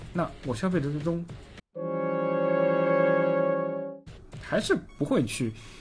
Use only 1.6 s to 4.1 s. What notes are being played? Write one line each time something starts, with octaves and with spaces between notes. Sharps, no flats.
E3 F3 G3 C#4 C5 C#5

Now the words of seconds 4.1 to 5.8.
还是不会去，